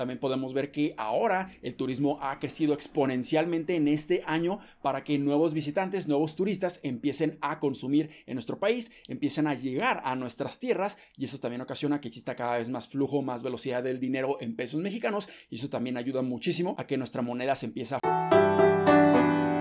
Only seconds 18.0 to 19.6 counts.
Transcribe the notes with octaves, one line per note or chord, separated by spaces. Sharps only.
E3 F#4 A4
G2 E4 G4
E3 E4 G4
E3 D4 F#4
E3 B3 D4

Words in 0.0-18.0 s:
También podemos ver que ahora el turismo ha crecido exponencialmente en este año para que nuevos visitantes, nuevos turistas empiecen a consumir en nuestro país, empiecen a llegar a nuestras tierras y eso también ocasiona que exista cada vez más flujo, más velocidad del dinero en pesos mexicanos y eso también ayuda muchísimo a que nuestra moneda se empiece a